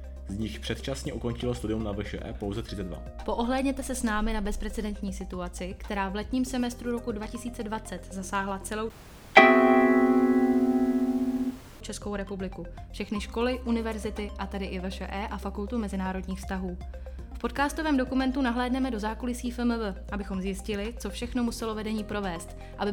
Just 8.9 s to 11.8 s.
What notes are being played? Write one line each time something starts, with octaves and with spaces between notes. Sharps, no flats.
B3 C4 F#4 G#4 E5 G5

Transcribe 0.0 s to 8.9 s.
z nich předčasně ukončilo studium na VŠE pouze 32. Poohlédněte se s námi na bezprecedentní situaci, která v letním semestru roku 2020 zasáhla celou